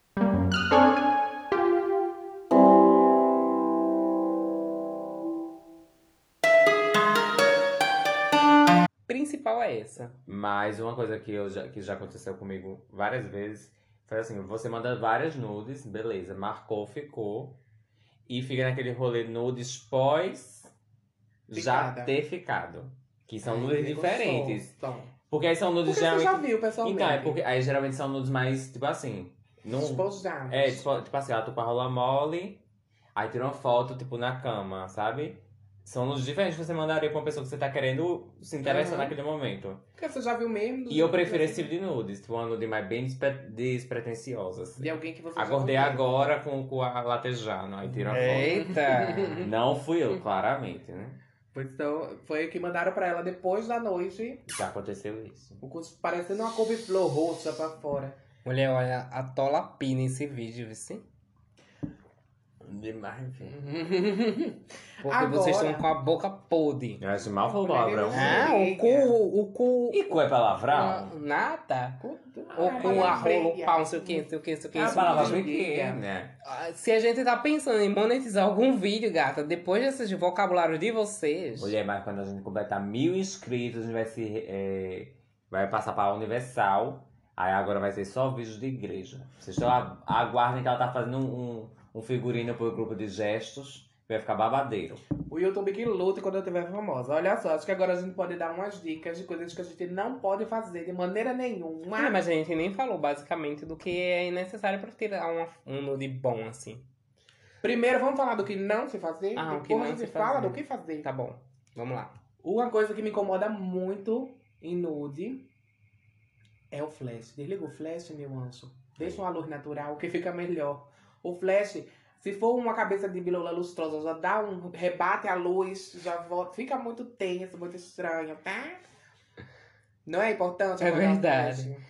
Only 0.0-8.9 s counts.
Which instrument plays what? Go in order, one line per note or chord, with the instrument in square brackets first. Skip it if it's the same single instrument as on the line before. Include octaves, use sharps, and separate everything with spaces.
[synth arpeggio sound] G3 A#3
F#2
D#6 F6 F#6
C4 D4 A4 C#5 D5 G#5
G#5
F4 G4
[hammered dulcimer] E3 G3 C4
[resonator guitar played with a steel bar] E5
G#4
G#3
A#4
C#5
G5
D5
D4
F3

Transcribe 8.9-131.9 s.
principal é essa. Mas uma coisa que, eu já, que já aconteceu comigo várias vezes foi assim, você manda várias nudes, beleza, marcou, ficou. E fica naquele rolê nudes pós já Ficada. ter ficado. Que são Ai, nudes eu diferentes. Então, Porque aí são nudes porque você geralmente. já viu, pessoalmente. Então, é porque aí geralmente são nudes mais, tipo assim. Num... Esposados. É, tipo, tipo assim, ela tu rola mole, aí tira uma foto, tipo, na cama, sabe? São nudes diferentes que você mandaria pra uma pessoa que você tá querendo se interessar Aham. naquele momento. Porque você já viu mesmo. E eu prefiro esse tipo de nudes, tipo uma nude mais bem despre- despretensiosa. assim. De alguém que você Acordei agora com o cu a- latejando, aí tira a foto. Eita! Não fui eu, claramente, né? Pois Então, foi o que mandaram pra ela depois da noite. Já aconteceu isso. O curso parecendo uma couve-flor roxa pra fora. Mulher, olha, atola pina esse vídeo, viu? Demais, enfim. Porque Agora- vocês estão com a boca podre. Eu acho mal falou palavrão. Ah, o cu, o cu. E cu é palavrão? Ah, Nada. O Ah, cu, a rola, freia. o pau, não sei o que, não sei o que, não sei o que. É a não sei o palavra que. pequena. Ah, Se a gente tá pensando em monetizar algum vídeo, gata, depois desses vocabulários de vocês. Mulher, mas quando a gente completar mil inscritos, a gente vai se. é, vai passar para a Universal. Aí agora vai ser só vídeos de igreja. Vocês só a- aguardem que ela tá fazendo um, um, um figurino pro grupo de gestos. Vai ficar babadeiro. O YouTube que luta quando eu tiver famosa. Olha só, acho que agora a gente pode dar umas dicas de coisas que a gente não pode fazer de maneira nenhuma. Ah, mas a gente nem falou basicamente do que é necessário pra tirar uma- um nude bom, assim. Primeiro vamos falar do que não se fazer, Ah, o depois que não a gente se fala fazer. do que fazer. Tá bom, vamos lá. Uma coisa que me incomoda muito em nude é o flash. Desliga o flash, meu anjo. Deixa uma luz natural que fica melhor. O flash, se for uma cabeça de bilola lustrosa, já dá um rebate a luz, já volta. Fica muito tenso, muito estranho, tá? Não é importante? É verdade.